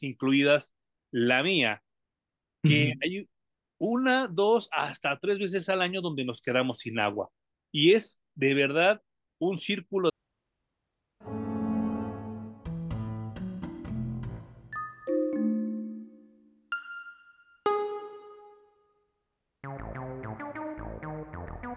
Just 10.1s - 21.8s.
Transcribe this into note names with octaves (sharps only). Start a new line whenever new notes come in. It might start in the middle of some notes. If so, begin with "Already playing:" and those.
F1 G#2 F3 A3 C#4
E3
A2
F#3
D4 E4
E1 A3
A1
D#6 A6
D#4 F4 C5
A3 D4
F6
G#4
C#3
A1
C3
A2
D4
D#4
A1
D#3
F2
E1
B3